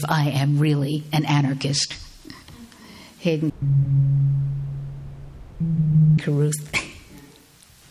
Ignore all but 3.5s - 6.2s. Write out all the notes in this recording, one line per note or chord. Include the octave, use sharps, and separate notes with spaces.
C#3
C#3
E3
D#3
D#3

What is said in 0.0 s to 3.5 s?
I am really an anarchist. Hayden